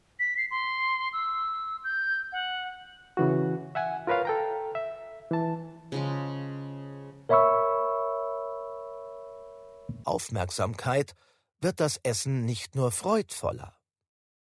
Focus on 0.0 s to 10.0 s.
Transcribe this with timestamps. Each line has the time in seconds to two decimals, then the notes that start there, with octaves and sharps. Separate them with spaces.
0.19 B6
0.37 C7
0.51 C6
1.13 E6
1.84 G6
2.32 F#5
3.17 C#3 E3 F#4
3.75 E5 F#5 G#5
4.07 F4 A#4 B4 C#5 F5
4.25 A4 G5 A#5
4.75 E5
5.31 E3 A5
5.92 C#3 F3 G#3
7.29 A#4 C#5 E5 B5 C#6 E6